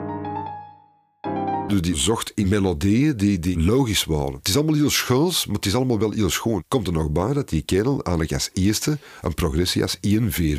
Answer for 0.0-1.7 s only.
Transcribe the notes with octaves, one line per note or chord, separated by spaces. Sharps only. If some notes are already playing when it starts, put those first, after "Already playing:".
Already playing: G2 D#3 G#3
A#5
G#5
A5
G#5
G2 D#3 G3 C4 E4 G#5
G5
G5
A#5